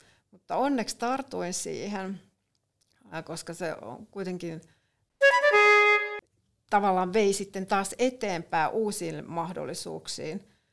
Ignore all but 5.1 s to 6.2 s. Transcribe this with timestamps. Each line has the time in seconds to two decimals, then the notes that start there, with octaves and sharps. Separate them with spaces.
5.21 C#5
5.32 B5
5.42 D5
5.52 G#4